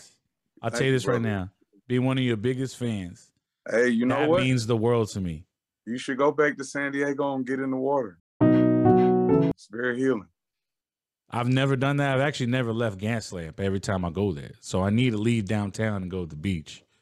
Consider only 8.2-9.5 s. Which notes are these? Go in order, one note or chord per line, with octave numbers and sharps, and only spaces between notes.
B2 F#3 D#4
B2 F#3 F#4
C#3 E3 A4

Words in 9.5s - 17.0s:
It's very healing. I've never done that. I've actually never left Gaslamp every time I go there. So I need to leave downtown and go to the beach.